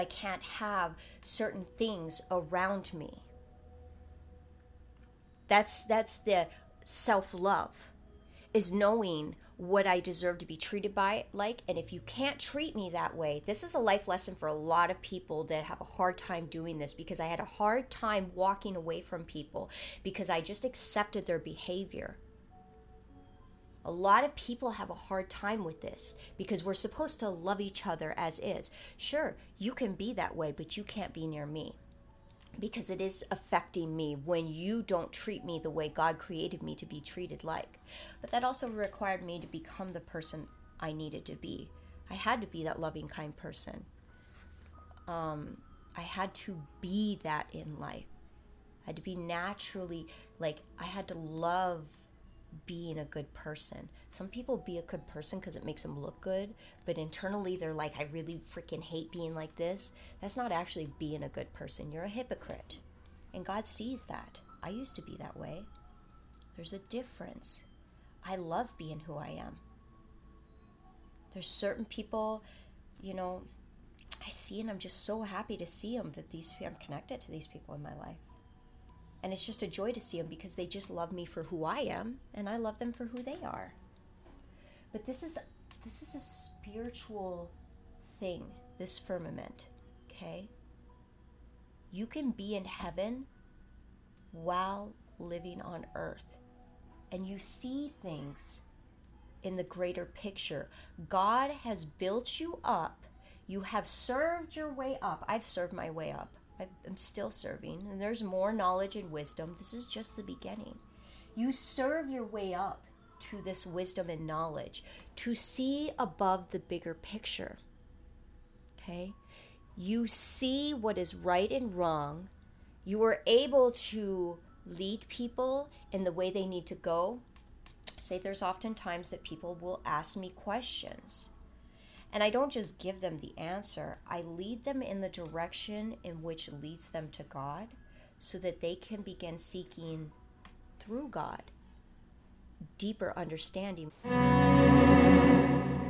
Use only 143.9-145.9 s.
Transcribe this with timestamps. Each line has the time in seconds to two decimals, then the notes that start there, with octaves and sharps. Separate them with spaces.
144.07 D#2 C#3 F#3 B3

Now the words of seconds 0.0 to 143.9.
can't have certain things around me. That's that's the self-love is knowing what I deserve to be treated by like and if you can't treat me that way this is a life lesson for a lot of people that have a hard time doing this because I had a hard time walking away from people because I just accepted their behavior a lot of people have a hard time with this because we're supposed to love each other as is. Sure, you can be that way, but you can't be near me because it is affecting me when you don't treat me the way God created me to be treated like. But that also required me to become the person I needed to be. I had to be that loving, kind person. Um, I had to be that in life. I had to be naturally, like, I had to love being a good person. Some people be a good person because it makes them look good, but internally they're like, I really freaking hate being like this. That's not actually being a good person. You're a hypocrite. And God sees that. I used to be that way. There's a difference. I love being who I am. There's certain people, you know, I see and I'm just so happy to see them that these I'm connected to these people in my life. And it's just a joy to see them because they just love me for who I am and I love them for who they are. But this is this is a spiritual thing, this firmament, okay? You can be in heaven while living on earth. And you see things in the greater picture. God has built you up. You have served your way up. I've served my way up. I'm still serving, and there's more knowledge and wisdom. This is just the beginning. You serve your way up to this wisdom and knowledge to see above the bigger picture. Okay? You see what is right and wrong. You are able to lead people in the way they need to go. Say there's often times that people will ask me questions. And I don't just give them the answer, I lead them in the direction in which leads them to God so that they can begin seeking through God deeper understanding